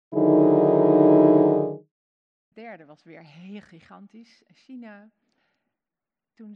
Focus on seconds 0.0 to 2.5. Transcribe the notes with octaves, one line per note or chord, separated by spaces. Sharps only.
D3 D#3 F#3 D#4 E4 G#4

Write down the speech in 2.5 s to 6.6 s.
derde was weer heel gigantisch, China. Toen